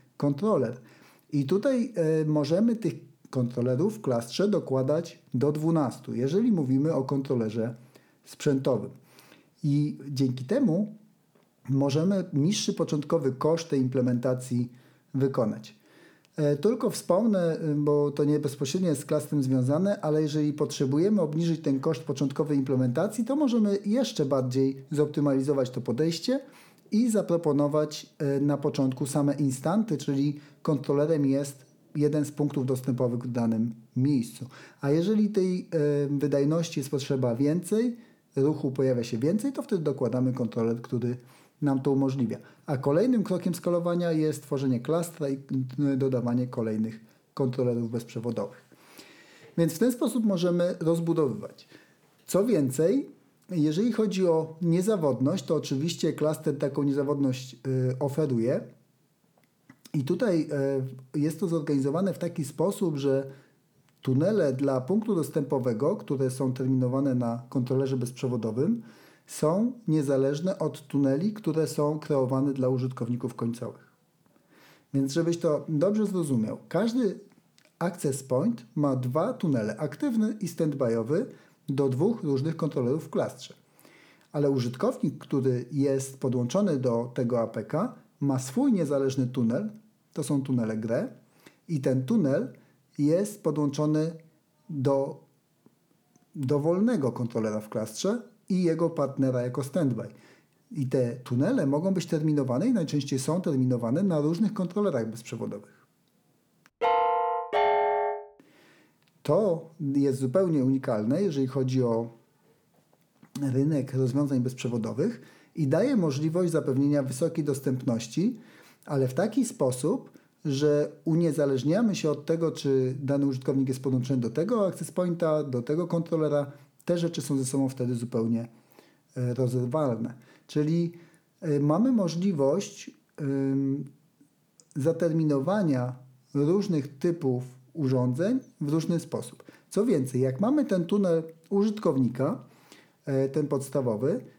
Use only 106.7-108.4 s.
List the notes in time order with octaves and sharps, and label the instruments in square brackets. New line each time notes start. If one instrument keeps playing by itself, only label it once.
[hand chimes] A#4 B4 F5 A5 C6
G#4 D5 E5 F5 G5 A5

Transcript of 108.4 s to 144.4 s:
To jest zupełnie unikalne, jeżeli chodzi o rynek rozwiązań bezprzewodowych i daje możliwość zapewnienia wysokiej dostępności, ale w taki sposób, że uniezależniamy się od tego, czy dany użytkownik jest podłączony do tego access pointa, do tego kontrolera. Te rzeczy są ze sobą wtedy zupełnie E, rozerwalne. Czyli e, mamy możliwość zaterminowania różnych typów urządzeń w różny sposób. Co więcej, jak mamy ten tunel użytkownika, e, ten podstawowy,